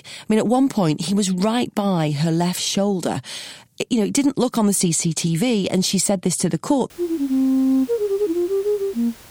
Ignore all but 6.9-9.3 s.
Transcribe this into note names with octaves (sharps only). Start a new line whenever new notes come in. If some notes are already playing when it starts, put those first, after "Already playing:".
F4
E4
C#4
C4
A#4
G#4
G4
G#4
E4
F4
G4
G#4
G4
A#3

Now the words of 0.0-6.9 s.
I mean, at one point he was right by her left shoulder you know, it didn't look on the CCTV, and she said this to the court